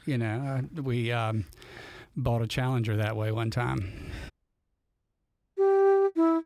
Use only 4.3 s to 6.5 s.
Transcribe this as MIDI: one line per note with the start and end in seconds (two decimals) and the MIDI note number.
5.58 6.06 67
6.16 6.38 64